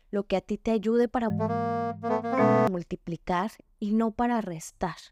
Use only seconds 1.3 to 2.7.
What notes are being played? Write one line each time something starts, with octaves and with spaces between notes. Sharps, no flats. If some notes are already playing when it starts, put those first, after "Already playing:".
Already playing: G#2 E3 G#3
A3
A#3
A#3
A3 B3
A#3
C4
B2 G#3 A3 B3 C#4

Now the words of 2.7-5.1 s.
multiplicar y no para restar,